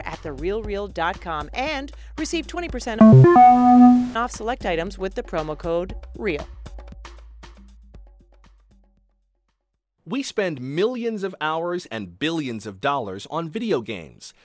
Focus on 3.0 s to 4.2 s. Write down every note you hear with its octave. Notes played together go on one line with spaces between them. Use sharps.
A3
C3
F4
B3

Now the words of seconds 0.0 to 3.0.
at therealreal.com and receive 20%